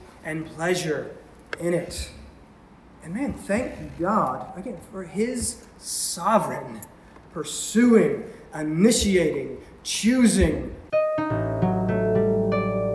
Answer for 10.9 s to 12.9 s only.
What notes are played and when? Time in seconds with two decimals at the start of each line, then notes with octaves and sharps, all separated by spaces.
10.92 D#5
11.18 D#4
11.30 A1
11.62 F#3
11.88 A3
12.15 G3
12.52 D5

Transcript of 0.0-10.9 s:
and pleasure in it? And man, thank God, again, for His sovereign pursuing, initiating, choosing